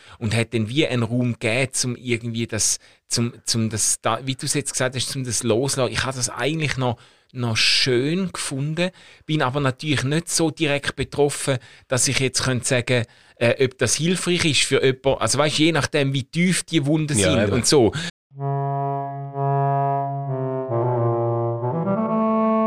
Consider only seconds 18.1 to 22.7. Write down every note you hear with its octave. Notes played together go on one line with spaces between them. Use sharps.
C#3
C#3
C3
A#2
B2
A#2
B2
E3
G3
A3
A3